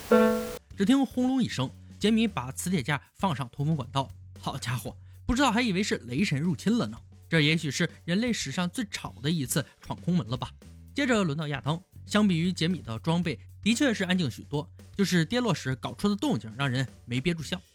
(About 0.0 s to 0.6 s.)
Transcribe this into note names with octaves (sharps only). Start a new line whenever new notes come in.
A3 B4